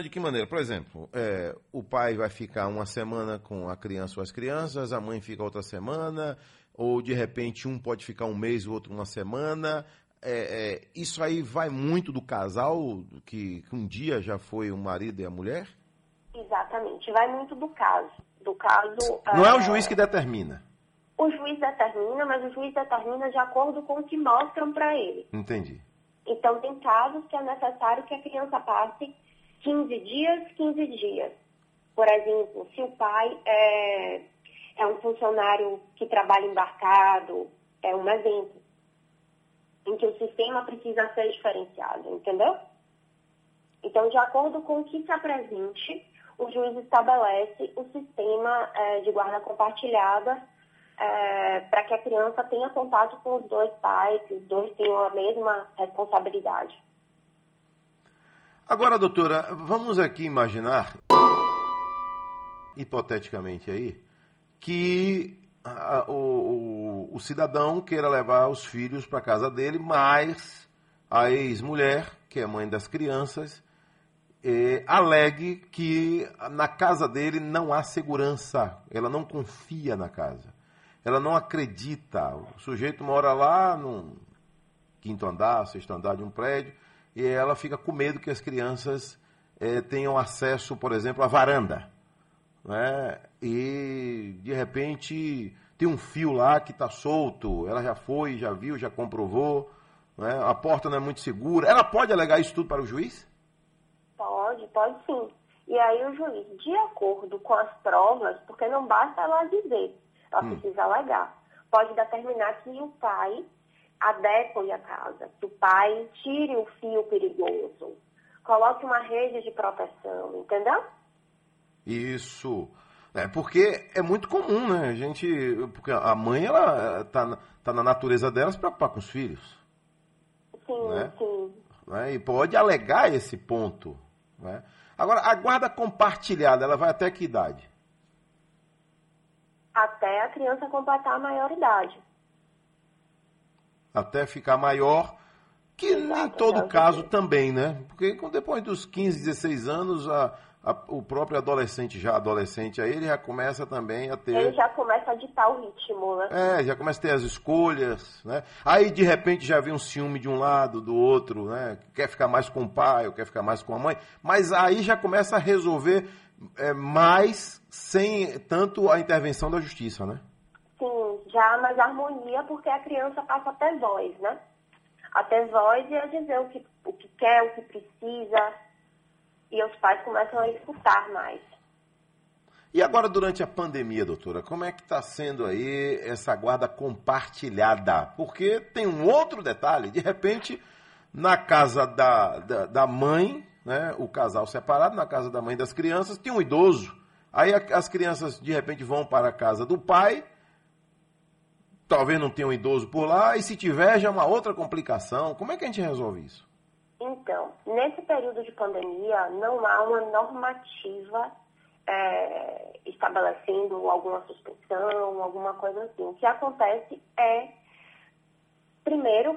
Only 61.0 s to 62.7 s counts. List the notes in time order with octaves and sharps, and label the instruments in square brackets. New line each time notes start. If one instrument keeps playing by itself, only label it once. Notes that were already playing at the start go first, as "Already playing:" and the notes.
[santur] B5 D6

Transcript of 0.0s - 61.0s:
de que maneira? Por exemplo, é, o pai vai ficar uma semana com a criança ou as crianças, a mãe fica outra semana, ou de repente um pode ficar um mês, o outro uma semana. É, é, isso aí vai muito do casal que, que um dia já foi o marido e a mulher? Exatamente, vai muito do caso. Do caso. Não é o juiz que determina. O juiz determina, mas o juiz determina de acordo com o que mostram para ele. Entendi. Então, tem casos que é necessário que a criança passe 15 dias, 15 dias. Por exemplo, se o pai é, é um funcionário que trabalha embarcado, é um exemplo, em que o sistema precisa ser diferenciado, entendeu? Então, de acordo com o que se apresente, o juiz estabelece o sistema é, de guarda compartilhada é, para que a criança tenha contato com os dois pais, que os dois tenham a mesma responsabilidade. Agora, doutora, vamos aqui imaginar,